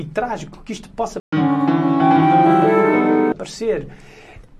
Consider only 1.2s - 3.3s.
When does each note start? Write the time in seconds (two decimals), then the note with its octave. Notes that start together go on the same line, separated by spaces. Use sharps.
1.32 D#3
1.37 D3 C#4
1.58 C#4
1.68 E3
1.78 C#4
2.00 E3 G5
2.11 E3
2.15 D#3
2.20 G5
2.31 F3
2.41 E4
2.46 G3
2.61 G3 A4
2.78 G#3 D#4
2.93 B3
3.04 D#4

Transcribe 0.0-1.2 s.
trágico que isto possa